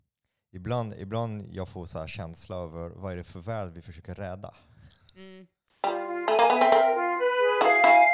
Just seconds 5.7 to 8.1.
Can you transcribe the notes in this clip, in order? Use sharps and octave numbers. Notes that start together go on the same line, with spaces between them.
G3 F4
F4
A3 G#5
A#3
B3 E5
C4
C4 A#4
F4
B4
G#4
E4 F#4 F5
E4 F#4 G#5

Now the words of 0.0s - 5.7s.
Ibland, ibland jag får så här känsla över vad är det för värld vi försöker rädda. Mm.